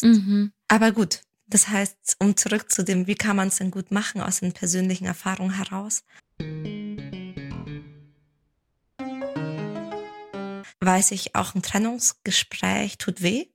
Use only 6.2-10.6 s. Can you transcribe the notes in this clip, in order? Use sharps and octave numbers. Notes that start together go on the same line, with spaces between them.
D#3
G#3
C#3
F#3
C#3
E1
D3
C4
C#5
D#3
G#3
E4
G#4
G3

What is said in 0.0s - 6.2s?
Mhm. Aber gut, das heißt, um zurück zu dem, wie kann man es denn gut machen aus den persönlichen Erfahrungen heraus,